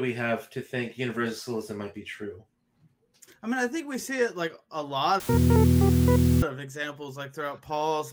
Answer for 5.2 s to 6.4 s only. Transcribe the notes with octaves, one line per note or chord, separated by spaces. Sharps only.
E2 B2 A#4
A#4
A4
G4
B4